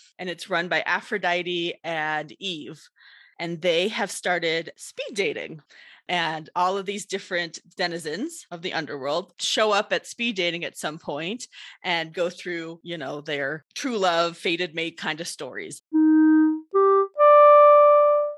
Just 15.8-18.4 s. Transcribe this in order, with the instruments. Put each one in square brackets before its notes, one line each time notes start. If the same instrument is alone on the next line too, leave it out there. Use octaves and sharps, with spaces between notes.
[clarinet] D#4
G4
D5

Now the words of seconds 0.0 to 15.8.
and it's run by aphrodite and eve and they have started speed dating. And all of these different denizens of the underworld show up at speed dating at some point and go through, you know, their true love, fated mate kind of stories.